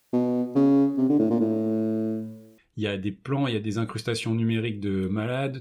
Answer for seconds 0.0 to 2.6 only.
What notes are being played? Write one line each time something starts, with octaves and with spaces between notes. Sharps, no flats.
B2
C#3
C3
D3
A2
A#2
A2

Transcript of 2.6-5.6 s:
il y a des plans, il y a des incrustations numériques de malades.